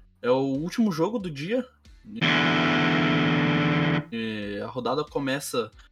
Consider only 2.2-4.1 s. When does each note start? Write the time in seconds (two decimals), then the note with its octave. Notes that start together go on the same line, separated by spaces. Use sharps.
2.22 E2 D3